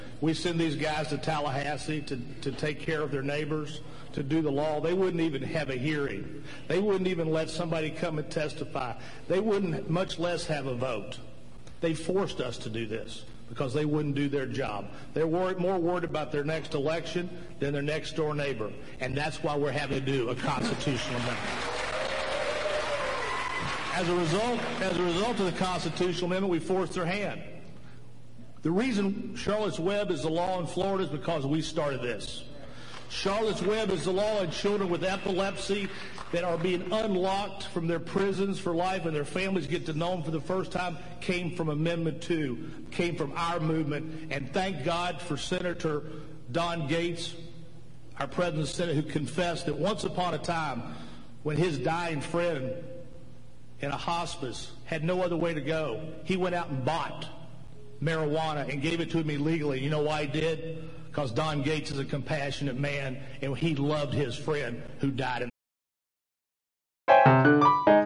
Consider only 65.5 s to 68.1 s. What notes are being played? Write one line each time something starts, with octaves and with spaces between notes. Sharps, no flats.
C5 C#5 E5 G5 G#5
C3
D3 F#6
B5 D6
G#3 D#4 G#4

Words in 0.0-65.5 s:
We send these guys to Tallahassee to, to take care of their neighbors, to do the law. They wouldn't even have a hearing. They wouldn't even let somebody come and testify. They wouldn't, much less have a vote. They forced us to do this because they wouldn't do their job. They're worried, more worried about their next election than their next door neighbor. And that's why we're having to do a constitutional amendment. As a result, as a result of the constitutional amendment, we forced their hand. The reason Charlotte's Web is the law in Florida is because we started this. Charlotte's Web is the law in children with epilepsy that are being unlocked from their prisons for life and their families get to know them for the first time came from Amendment 2, came from our movement. And thank God for Senator Don Gaetz, our President of the Senate, who confessed that once upon a time when his dying friend in a hospice, had no other way to go. He went out and bought marijuana and gave it to me legally. You know why he did? Because Don Gaetz is a compassionate man and he loved his friend who died in